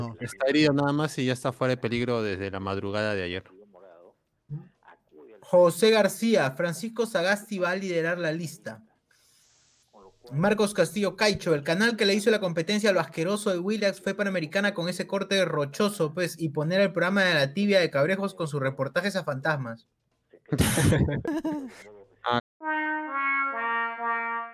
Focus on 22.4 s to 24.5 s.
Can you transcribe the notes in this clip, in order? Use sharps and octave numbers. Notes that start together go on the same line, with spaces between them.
D#4
C#4
A#3
A#3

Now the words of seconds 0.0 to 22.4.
no, está herido nada más y ya está fuera de peligro desde la madrugada de ayer. José García, Francisco Sagasti va a liderar la lista. Marcos Castillo Caicho, el canal que le hizo la competencia a lo asqueroso de Willax fue Panamericana con ese corte rochoso, pues, y poner el programa de la tibia de Cabrejos con sus reportajes a fantasmas. Ah,